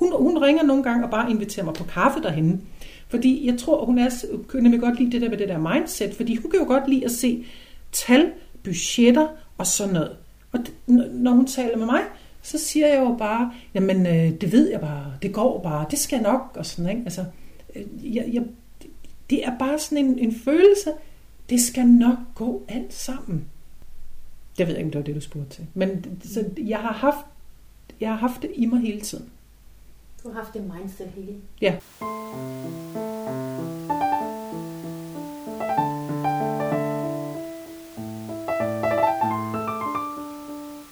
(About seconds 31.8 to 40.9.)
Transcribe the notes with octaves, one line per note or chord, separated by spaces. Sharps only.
A3 C6
C3
E3
A3
C3
E3
D4 A5
G5
A5
A3
E3
E3
D4
A3
E5
G5
D3 A5
D3
G5
A3
D5
D3 E5
E4
E4
E4
A2
E4
E5
A2 D5
E5
E4 D5
E5
A5
G5
A2 A5
C6
A3 E6
D6
D4 C6
D6
D4
D4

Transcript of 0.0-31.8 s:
Hun, hun ringer nogle gange og bare inviterer mig på kaffe derhen. Fordi jeg tror, hun er, kan nemlig godt lide det der med det der mindset, fordi hun kan jo godt lide at se tal, budgetter og sådan noget. Og når hun taler med mig, så siger jeg jo bare, jamen øh, det ved jeg bare, det går bare, det skal nok, og sådan, ikke? Altså, øh, jeg, jeg, det er bare sådan en, en følelse, det skal nok gå alt sammen. Jeg ved ikke, om det var det, du spurgte til. Men så jeg har haft, jeg har haft det i mig hele tiden. Du har haft det mindset hele, ja.